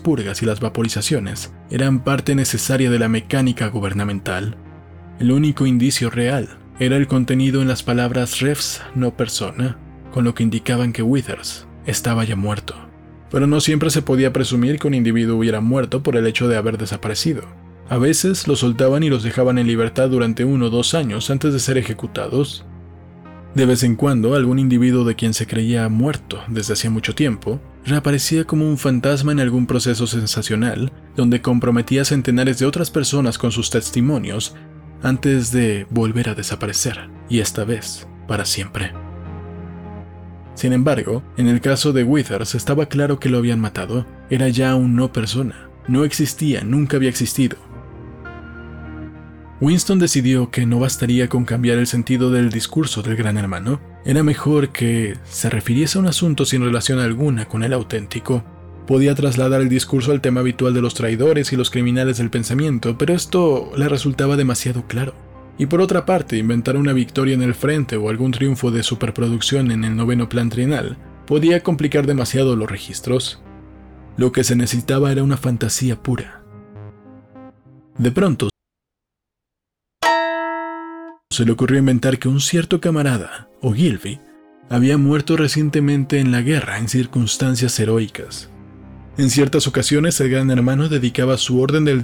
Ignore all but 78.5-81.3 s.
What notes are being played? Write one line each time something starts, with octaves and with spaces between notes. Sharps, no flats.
E4 A#5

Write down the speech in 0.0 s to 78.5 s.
purgas y las vaporizaciones eran parte necesaria de la mecánica gubernamental. El único indicio real era el contenido en las palabras refs no persona, con lo que indicaban que Withers estaba ya muerto. Pero no siempre se podía presumir que un individuo hubiera muerto por el hecho de haber desaparecido. A veces los soltaban y los dejaban en libertad durante uno o dos años antes de ser ejecutados. De vez en cuando, algún individuo de quien se creía muerto desde hacía mucho tiempo reaparecía como un fantasma en algún proceso sensacional, donde comprometía a centenares de otras personas con sus testimonios antes de volver a desaparecer, y esta vez para siempre. Sin embargo, en el caso de Withers estaba claro que lo habían matado, era ya un no persona, no existía, nunca había existido. Winston decidió que no bastaría con cambiar el sentido del discurso del gran hermano, era mejor que se refiriese a un asunto sin relación alguna con el auténtico Podía trasladar el discurso al tema habitual de los traidores y los criminales del pensamiento, pero esto le resultaba demasiado claro. Y por otra parte, inventar una victoria en el frente o algún triunfo de superproducción en el noveno plan trienal podía complicar demasiado los registros. Lo que se necesitaba era una fantasía pura. De pronto